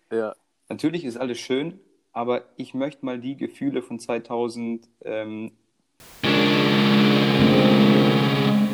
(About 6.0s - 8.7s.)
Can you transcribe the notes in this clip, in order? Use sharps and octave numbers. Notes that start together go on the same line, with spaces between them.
A#1 C#3 G#3 D4
A3 C4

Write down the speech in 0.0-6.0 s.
Ja, Natürlich ist alles schön, aber ich möchte mal die Gefühle von 2011,